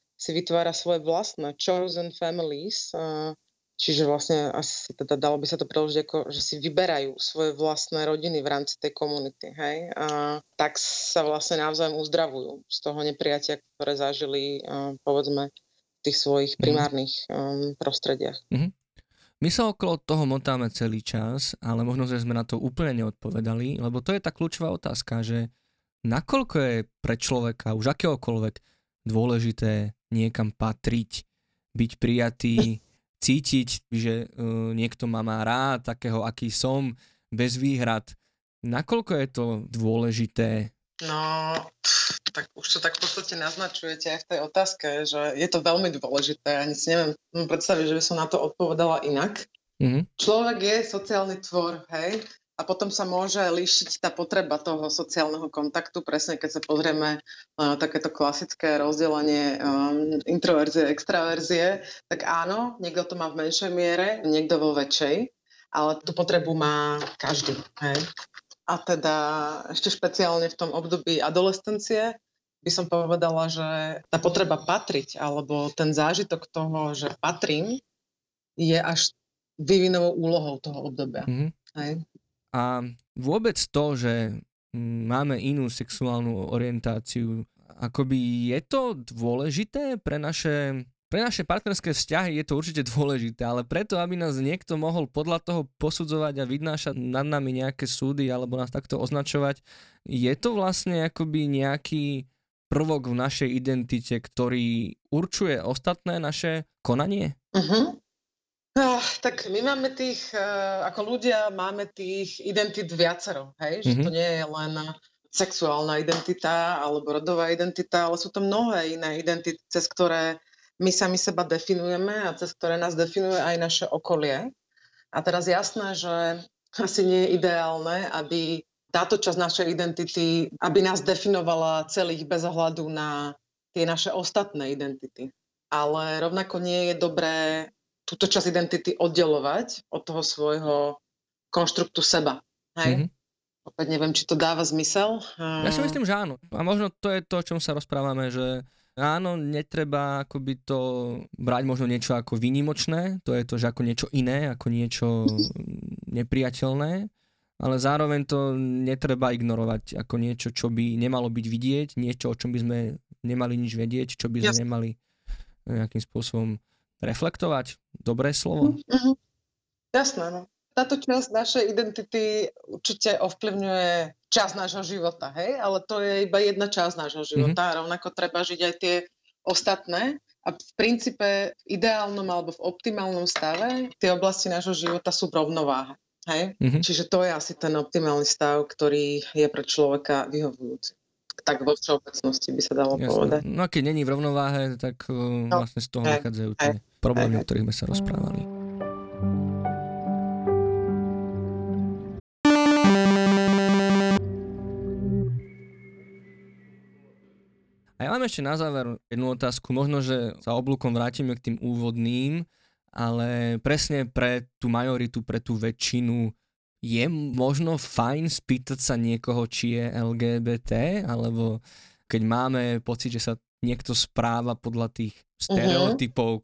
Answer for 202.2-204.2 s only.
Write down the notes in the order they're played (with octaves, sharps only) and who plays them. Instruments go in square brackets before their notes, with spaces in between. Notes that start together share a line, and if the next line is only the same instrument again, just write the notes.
[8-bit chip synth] D4
G3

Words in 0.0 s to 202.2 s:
si vytvára svoje vlastné chosen families, čiže vlastne asi teda dalo by sa to preložiť ako, že si vyberajú svoje vlastné rodiny v rámci tej komunity, hej, a tak sa vlastne navzájom uzdravujú z toho nepriatia, ktoré zažili, povedzme, v tých svojich mhm. primárnych mm. prostrediach. Mm-hmm. My sa okolo toho motáme celý čas, ale možno, že sme na to úplne neodpovedali, lebo to je tá kľúčová otázka, že nakoľko je pre človeka, už akéhokoľvek, dôležité niekam patriť, byť prijatý, cítiť, že uh, niekto ma má rád, takého, aký som, bez výhrad. Nakoľko je to dôležité? No, tak už to tak v podstate naznačujete aj v tej otázke, že je to veľmi dôležité. Ani si neviem predstaviť, že by som na to odpovedala inak. Mm-hmm. Človek je sociálny tvor, hej? A potom sa môže líšiť tá potreba toho sociálneho kontaktu, presne keď sa pozrieme na takéto klasické rozdelenie um, introverzie, extraverzie, tak áno, niekto to má v menšej miere, niekto vo väčšej, ale tú potrebu má každý. Hej. A teda ešte špeciálne v tom období adolescencie by som povedala, že tá potreba patriť, alebo ten zážitok toho, že patrím, je až vyvinovou úlohou toho obdobia. Mm-hmm. Hej. A vôbec to, že máme inú sexuálnu orientáciu, akoby je to dôležité pre naše pre naše partnerské vzťahy je to určite dôležité, ale preto, aby nás niekto mohol podľa toho posudzovať a vynášať nad nami nejaké súdy alebo nás takto označovať, je to vlastne akoby nejaký prvok v našej identite, ktorý určuje ostatné naše konanie? Uh-huh. Uh, tak my máme tých, uh, ako ľudia máme tých identít viacero, hej? Mm-hmm. Že to nie je len sexuálna identita alebo rodová identita, ale sú to mnohé iné identity, cez ktoré my sami seba definujeme a cez ktoré nás definuje aj naše okolie. A teraz jasné, že asi nie je ideálne, aby táto časť našej identity, aby nás definovala celých bez ohľadu na tie naše ostatné identity. Ale rovnako nie je dobré túto časť identity oddelovať od toho svojho konštruktu seba. Hej? Mm-hmm. Opäť neviem, či to dáva zmysel. Ja si myslím, že áno. A možno to je to, o čom sa rozprávame, že áno, netreba akoby to brať možno niečo ako výnimočné, to je to, že ako niečo iné, ako niečo nepriateľné, ale zároveň to netreba ignorovať ako niečo, čo by nemalo byť vidieť, niečo, o čom by sme nemali nič vedieť, čo by sme Jasne. nemali nejakým spôsobom reflektovať? Dobré slovo? Mm-hmm. Jasné, no. Táto časť našej identity určite ovplyvňuje časť nášho života, hej? Ale to je iba jedna časť nášho života. Mm-hmm. Rovnako treba žiť aj tie ostatné. A v princípe v ideálnom alebo v optimálnom stave tie oblasti nášho života sú v rovnováhe. Hej? Mm-hmm. Čiže to je asi ten optimálny stav, ktorý je pre človeka vyhovujúci tak vo všeobecnosti by sa dalo Jasne. povedať. No a keď není v rovnováhe, tak uh, no, vlastne z toho hej, nachádzajú tie hej, problémy, hej, o ktorých sme sa rozprávali.